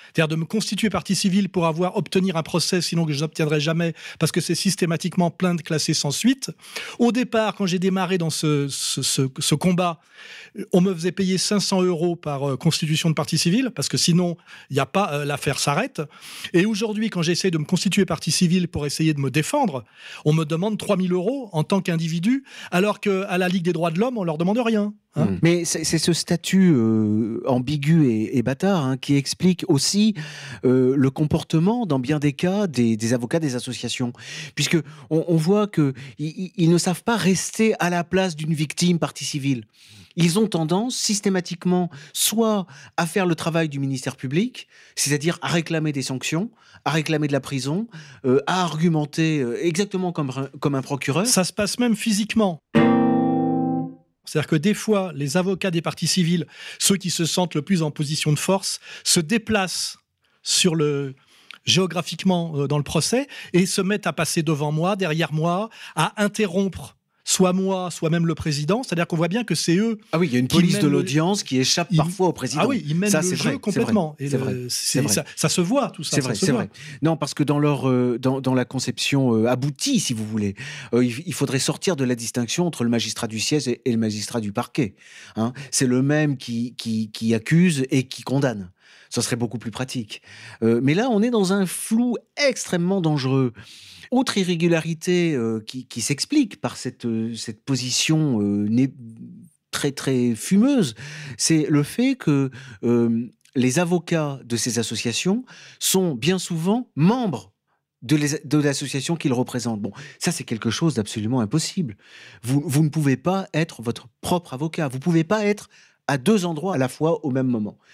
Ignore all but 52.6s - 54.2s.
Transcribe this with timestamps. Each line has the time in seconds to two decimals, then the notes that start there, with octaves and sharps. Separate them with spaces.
52.75 A#2 E3 A#3 C4